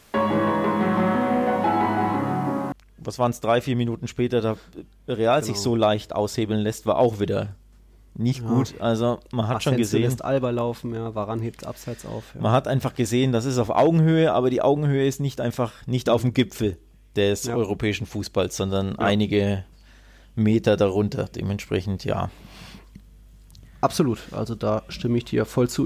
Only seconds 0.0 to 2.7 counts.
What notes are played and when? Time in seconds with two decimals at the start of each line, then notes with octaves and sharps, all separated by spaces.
0.14 G#2 C#5
0.30 E3
0.47 G#2
0.64 G#2
0.81 F#3
0.97 F#3
1.14 B3
1.30 B3
1.47 G#2 F#5
1.64 E4 G#5
1.80 G#2 B5
1.97 F#3 F#5
2.14 C#3
2.30 F#3
2.47 C#3